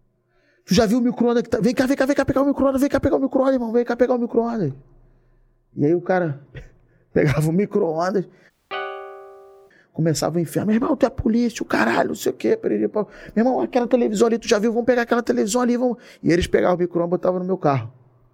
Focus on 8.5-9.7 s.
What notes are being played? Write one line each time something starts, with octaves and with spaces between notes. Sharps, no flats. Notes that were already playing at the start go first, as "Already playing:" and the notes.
G4 C#5 D#5 F#5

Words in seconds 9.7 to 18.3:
começava o inferno. Meu irmão, tu é polícia, o caralho, não sei o quê. Meu irmão, aquela televisão ali, tu já viu? Vamos pegar aquela televisão ali. Vamos... E eles pegavam o micro e botavam no meu carro.